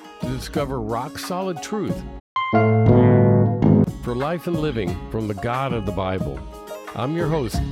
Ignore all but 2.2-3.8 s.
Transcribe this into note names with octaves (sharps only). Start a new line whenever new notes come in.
C6
A2 A3 F5
G1 B2
G#1 E2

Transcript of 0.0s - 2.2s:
to discover rock solid truth